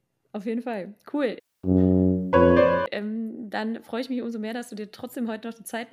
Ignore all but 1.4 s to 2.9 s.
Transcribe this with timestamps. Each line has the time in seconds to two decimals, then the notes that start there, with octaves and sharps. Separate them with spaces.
1.65 F#2
2.33 F2 B4 C#5
2.56 C5 D5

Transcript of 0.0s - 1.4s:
auf jeden Fall. Cool.